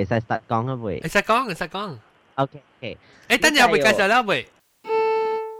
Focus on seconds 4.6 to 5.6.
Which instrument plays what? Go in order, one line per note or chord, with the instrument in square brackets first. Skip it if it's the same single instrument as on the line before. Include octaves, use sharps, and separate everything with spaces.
[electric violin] A4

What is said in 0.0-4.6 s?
使实讲啊未你实讲，你实讲。？OK OK，诶，等阵会介绍了未？